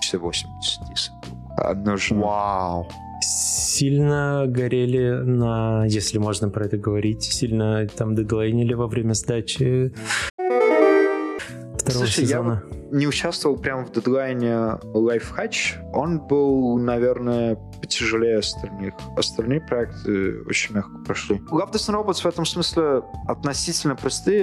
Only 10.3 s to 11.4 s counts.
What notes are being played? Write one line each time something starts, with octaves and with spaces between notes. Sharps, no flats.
F#4
B3
A4
D#4
G4